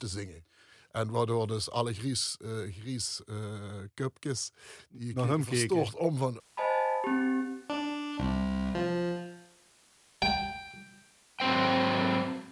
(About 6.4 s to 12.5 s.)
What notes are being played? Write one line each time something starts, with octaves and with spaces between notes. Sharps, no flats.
C5 D#5 G#5 A5 B5
C4 G4
D4
C2
F3
G5
G#2 F#3 C4 C5 G5